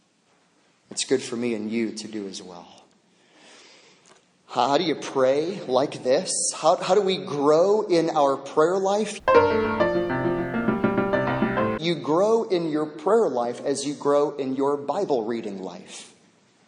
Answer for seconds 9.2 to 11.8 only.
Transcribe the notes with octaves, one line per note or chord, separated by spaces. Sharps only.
C5
G2 A#4
A3
A3
F3 D5
F3
C3
F3
F3
A#3
G3
G3
G3
C3 D5
C2
G3
A2 C5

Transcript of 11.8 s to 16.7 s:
You grow in your prayer life as you grow in your Bible reading life.